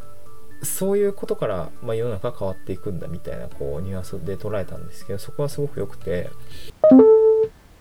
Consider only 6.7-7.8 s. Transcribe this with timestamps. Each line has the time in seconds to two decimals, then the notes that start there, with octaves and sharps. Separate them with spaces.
6.84 D#5
6.91 C4
6.99 A4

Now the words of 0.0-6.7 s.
そういうことから、まあ、世の中変わっていくんだみたいなこうニュアンスで捉えたんですけどそこはすごく良くて